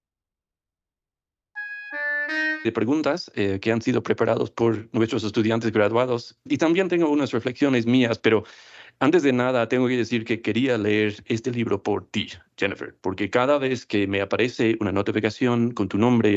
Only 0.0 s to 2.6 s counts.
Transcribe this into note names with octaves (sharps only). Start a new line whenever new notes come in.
G#5
D4
D#4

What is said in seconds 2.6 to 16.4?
de preguntas eh, que han sido preparados por nuestros estudiantes graduados. Y también tengo unas reflexiones mías, pero antes de nada, tengo que decir que quería leer este libro por ti, Jennifer, porque cada vez que me aparece una notificación con tu nombre